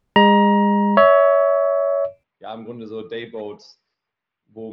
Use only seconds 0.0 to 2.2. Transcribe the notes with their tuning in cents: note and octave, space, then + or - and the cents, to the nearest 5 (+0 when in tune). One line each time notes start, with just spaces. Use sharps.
G#3 -30 A#5 +20
C#5 +20 E5 -15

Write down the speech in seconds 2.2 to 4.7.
ja im Grunde so Dayboats, wo